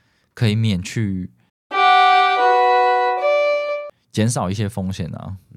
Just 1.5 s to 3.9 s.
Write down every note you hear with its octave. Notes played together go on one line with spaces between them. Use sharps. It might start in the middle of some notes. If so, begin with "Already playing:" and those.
G4 F#5
F#4 B4
D5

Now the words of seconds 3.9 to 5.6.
减少一些风险啊。